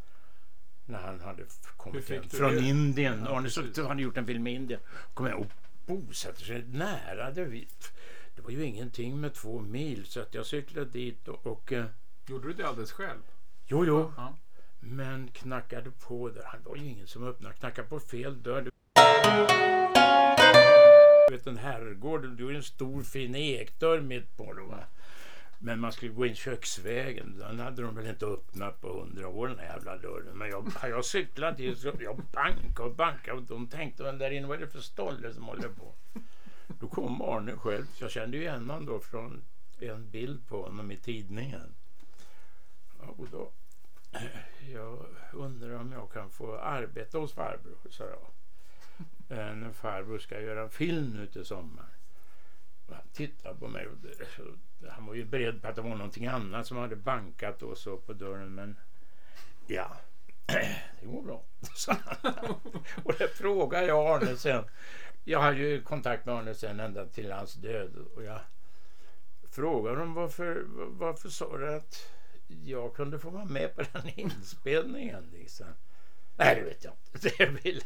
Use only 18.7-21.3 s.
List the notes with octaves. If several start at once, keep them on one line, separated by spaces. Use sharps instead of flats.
D3 E5 F5 A#5
G#3
F#4
C#4 F4
D#4 B4 C5
D5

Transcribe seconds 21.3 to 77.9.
vet en herrgård. Det var en stor fin ekdörr mitt på. Då, va? Men man skulle gå in köksvägen. Den hade de väl inte öppnat på hundra år den jävla dörren. Men jag, jag cyklade dit. Så jag bankade och bankade. Och de tänkte väl där inne. Vad är det för stolle som håller på? Då kom Arne själv. Jag kände ju igen honom då från en bild på honom i tidningen. Och då, eh, jag undrar om jag kan få arbeta hos farbror, sa jag. Eh, när farbror ska göra en film nu till sommar. Han tittade på mig och han var ju beredd på att det var någonting annat som hade bankat och så på dörren. Men ja, det går bra. och det frågade jag Arne sen. Jag hade ju kontakt med Arne sen ända till hans död. Och jag frågade dem varför, varför sa du att jag kunde få vara med på den inspelningen. Liksom. Nej, det vet jag inte. Det vill